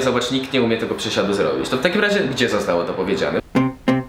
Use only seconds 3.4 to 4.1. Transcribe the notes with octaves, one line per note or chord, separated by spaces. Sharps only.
C3 C4
C3 C4